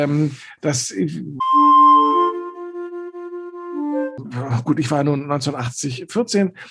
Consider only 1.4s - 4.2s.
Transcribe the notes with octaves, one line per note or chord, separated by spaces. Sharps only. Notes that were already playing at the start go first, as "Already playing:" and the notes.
Already playing: C6
D4
D4
A4
F4
F4
F4
F4
F4
F4
F4
F4
D4
C5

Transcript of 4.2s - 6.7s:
gut, ich war nun 1980, 14,